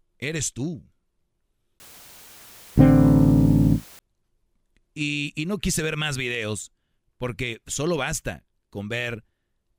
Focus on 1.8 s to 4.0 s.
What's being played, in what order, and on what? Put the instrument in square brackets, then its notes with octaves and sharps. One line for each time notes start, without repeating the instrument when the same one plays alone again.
[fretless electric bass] A1 D3 C4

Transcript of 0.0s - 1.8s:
Eres tú.